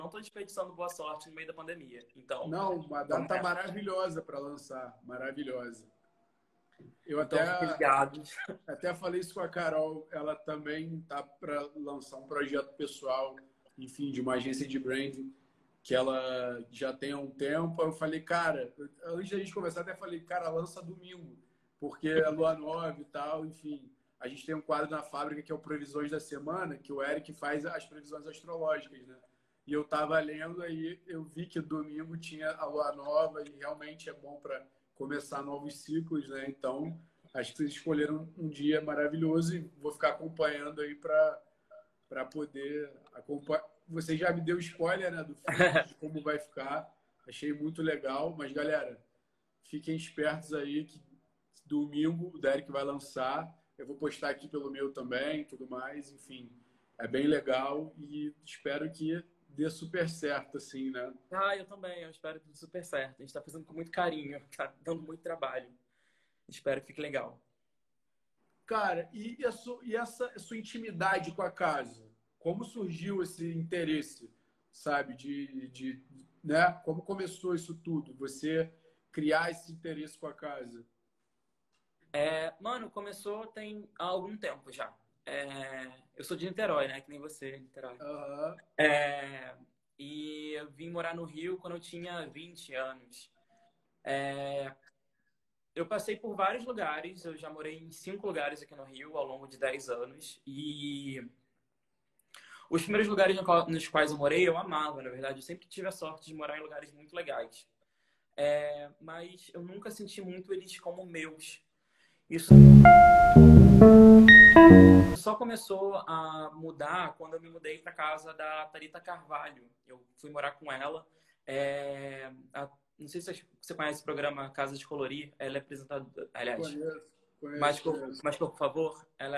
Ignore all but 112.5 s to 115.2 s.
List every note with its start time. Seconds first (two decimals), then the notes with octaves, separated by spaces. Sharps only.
112.51 C#2
112.85 F5
113.36 D#2
113.56 C2
113.81 A3
114.28 A#6
114.56 E4
114.70 F#2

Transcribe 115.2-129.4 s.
só começou a mudar quando eu me mudei para casa da Tarita Carvalho. Eu fui morar com ela. É, a, não sei se você conhece o programa Casa de Colorir. Ela é apresentadora. Aliás, conheço, conheço, mas, conheço. mas por favor, ela